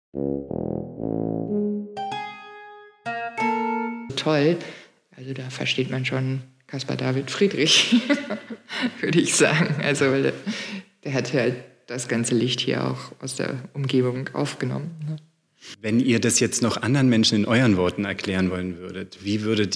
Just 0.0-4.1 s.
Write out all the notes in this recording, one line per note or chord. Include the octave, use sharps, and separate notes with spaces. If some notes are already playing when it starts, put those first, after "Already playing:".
C#2
E1
A1
G#3
G5
G#4
A#3
A#3 A4 A#4 C#7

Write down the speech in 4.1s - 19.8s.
toll. Also da versteht man schon Caspar David Friedrich, würde ich sagen. Also weil der, der hat halt das ganze Licht hier auch aus der Umgebung aufgenommen. Ne? Wenn ihr das jetzt noch anderen Menschen in euren Worten erklären wollen würdet, wie würdet